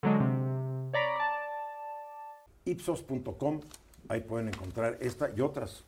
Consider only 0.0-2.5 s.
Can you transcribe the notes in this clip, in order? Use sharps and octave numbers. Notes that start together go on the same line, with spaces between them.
D3 F#3 G#3
C3
C#5 D5 A#5 B5
D5 A5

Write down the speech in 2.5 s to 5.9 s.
ipsos.com, ahí pueden encontrar esta y otras.